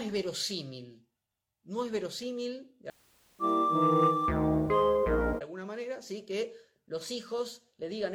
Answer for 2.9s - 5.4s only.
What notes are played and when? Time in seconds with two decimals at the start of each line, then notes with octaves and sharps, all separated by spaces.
3.41 G3 A#3 E4 D6
3.71 D#3 E3
4.28 D2 D#3
4.70 G#3 G#4 C5 C6
5.06 A#1 G2 A#3 D#4 A#4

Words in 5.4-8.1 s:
alguna manera, ¿sí? que los hijos le digan